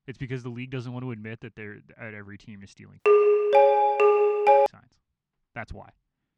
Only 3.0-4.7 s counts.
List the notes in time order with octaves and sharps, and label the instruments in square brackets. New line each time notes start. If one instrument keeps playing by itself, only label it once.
[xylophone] G#4
C#5 G#5
G#4
C#5 G#5